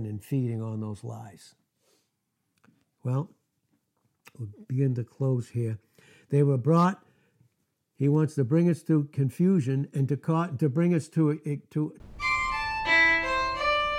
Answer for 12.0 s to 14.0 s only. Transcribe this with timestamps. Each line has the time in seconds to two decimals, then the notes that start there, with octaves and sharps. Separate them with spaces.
12.20 C6 D6
12.52 A5
12.85 E4
13.23 C5
13.56 D5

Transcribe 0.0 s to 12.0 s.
and feeding on those lies. Well, we'll begin to close here. They were brought, he wants to bring us to confusion and to, to bring us to, to,